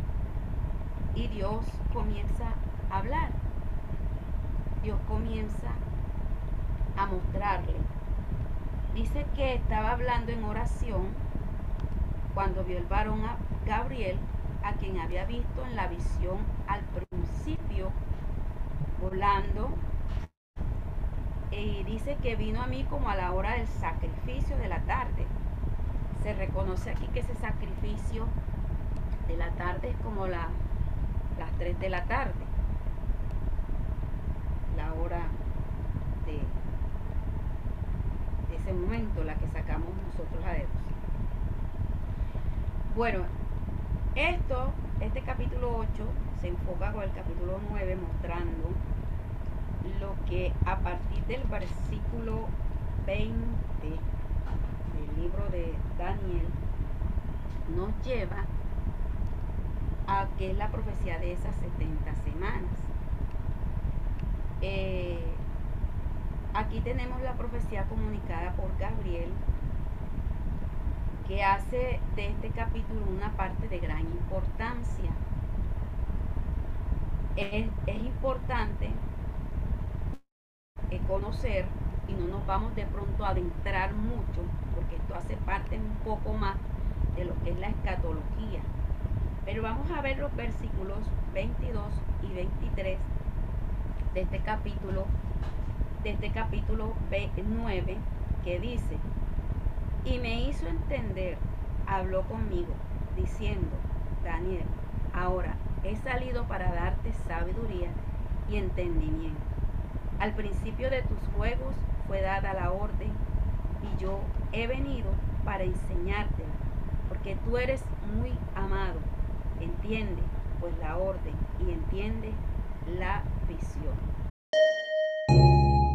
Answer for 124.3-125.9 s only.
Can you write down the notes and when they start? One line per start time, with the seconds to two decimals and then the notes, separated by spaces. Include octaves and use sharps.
124.53 D#5
125.29 C#2 B2 G#5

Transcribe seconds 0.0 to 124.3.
y Dios comienza a hablar. Dios comienza a mostrarle. Dice que estaba hablando en oración cuando vio el varón a Gabriel, a quien había visto en la visión al principio, volando y dice que vino a mí como a la hora del sacrificio de la tarde. Se reconoce aquí que ese sacrificio de la tarde es como la, las 3 de la tarde, la hora de, ese momento, la que sacamos nosotros a dedos. Bueno, esto, este capítulo 8 se enfoca con el capítulo 9 mostrando lo que a partir del versículo 20 del libro de Daniel nos lleva a que es la profecía de esas 70 semanas. Eh, aquí tenemos la profecía comunicada por Gabriel que hace de este capítulo una parte de gran importancia. Es, es importante conocer y no nos vamos de pronto a adentrar mucho, porque esto hace parte un poco más de lo que es la escatología. Pero vamos a ver los versículos 22 y 23 de este capítulo, de este capítulo 9, que dice, y me hizo entender, habló conmigo, diciendo, Daniel, ahora he salido para darte sabiduría y entendimiento al principio de tus juegos fue dada la orden y yo he venido para enseñártela, porque tú eres muy amado. Entiende pues la orden y entiende la visión.